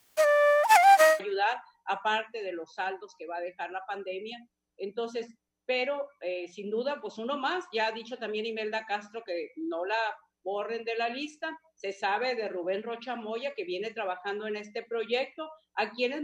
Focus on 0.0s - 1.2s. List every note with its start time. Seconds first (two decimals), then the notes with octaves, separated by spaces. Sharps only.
0.17 D#5
0.24 D5
0.64 A#5
0.68 A5
0.76 F5
0.83 G5
0.98 D#5